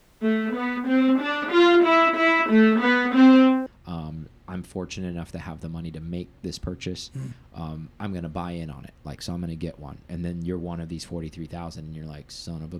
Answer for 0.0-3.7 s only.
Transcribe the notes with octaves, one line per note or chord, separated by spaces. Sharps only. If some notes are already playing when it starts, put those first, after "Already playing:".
A3
B3
C4
D4
F4
E4
E4
A3
B3
C4